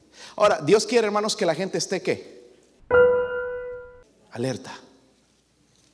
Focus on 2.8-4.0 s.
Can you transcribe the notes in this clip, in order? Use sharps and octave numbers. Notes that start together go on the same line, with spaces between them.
B4 F6